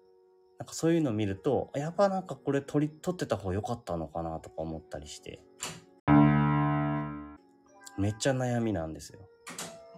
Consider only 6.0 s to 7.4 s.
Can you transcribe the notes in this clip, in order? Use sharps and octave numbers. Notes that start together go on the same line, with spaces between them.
D2